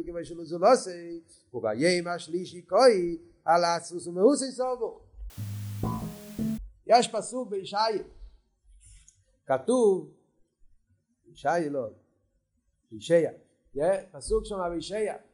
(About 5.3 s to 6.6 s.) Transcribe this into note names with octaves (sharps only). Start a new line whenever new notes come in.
G#2 G3 B3
A1 G#3
E3 G#3
D3 A3 C4